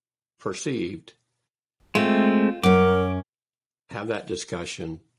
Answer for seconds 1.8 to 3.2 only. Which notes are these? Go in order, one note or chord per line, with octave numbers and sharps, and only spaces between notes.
G#3 A3 C4 F4
F#2 C#4 A#4 D6